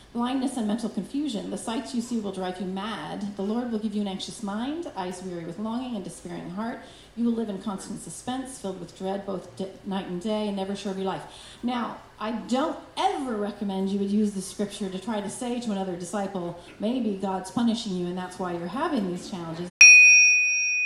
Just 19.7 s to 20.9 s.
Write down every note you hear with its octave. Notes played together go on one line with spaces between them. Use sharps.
D#7